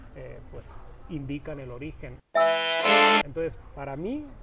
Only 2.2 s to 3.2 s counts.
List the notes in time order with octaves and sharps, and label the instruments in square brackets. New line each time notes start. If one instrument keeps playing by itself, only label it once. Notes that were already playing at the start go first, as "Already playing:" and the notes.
[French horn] E3 [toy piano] E5 G#5 E6
[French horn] F2 [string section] G#3 D4 F4 [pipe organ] A4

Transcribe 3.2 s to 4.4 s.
Entonces, para mí,